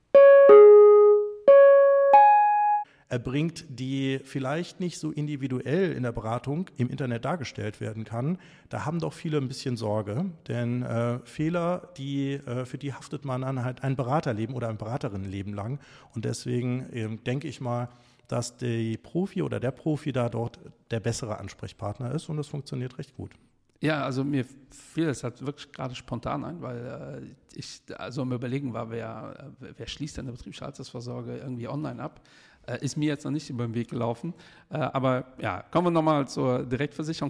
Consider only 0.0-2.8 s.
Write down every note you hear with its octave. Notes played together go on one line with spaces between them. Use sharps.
C#5
G#4
C#5
G#5